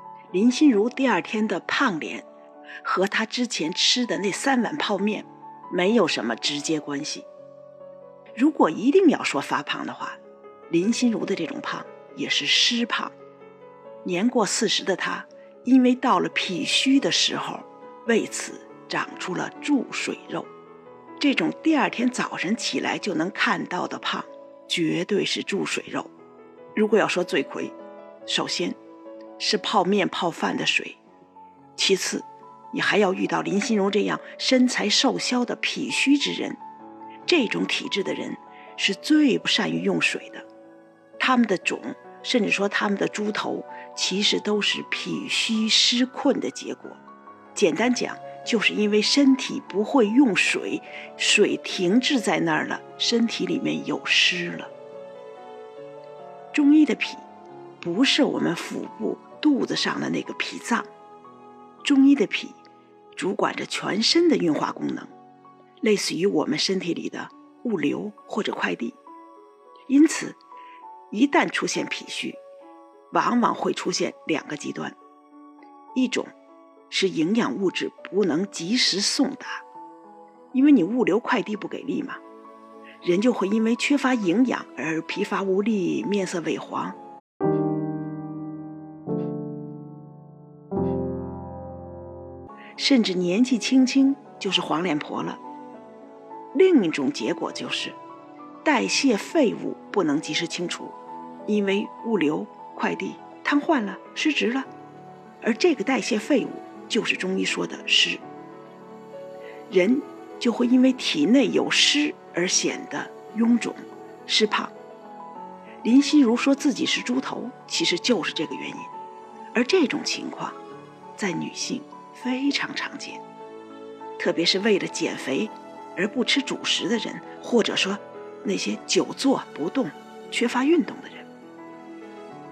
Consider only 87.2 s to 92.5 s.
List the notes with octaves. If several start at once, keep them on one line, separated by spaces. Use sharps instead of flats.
D#3 G3 D4 G4
D3 F3 A3
F2 C3 G3